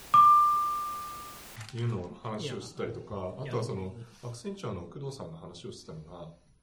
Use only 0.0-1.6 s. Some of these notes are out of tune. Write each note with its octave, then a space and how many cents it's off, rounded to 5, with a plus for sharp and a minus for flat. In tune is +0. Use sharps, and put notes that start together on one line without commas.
D6 +20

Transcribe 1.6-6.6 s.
い。いうのを話をしてたりとか、あとはその、アクセンチュアの工藤さんが話をしてたのが、